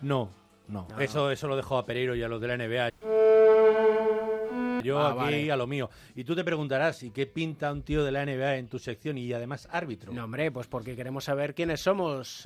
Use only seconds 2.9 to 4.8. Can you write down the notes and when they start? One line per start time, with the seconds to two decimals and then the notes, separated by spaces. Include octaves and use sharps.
3.06 A3
4.49 B3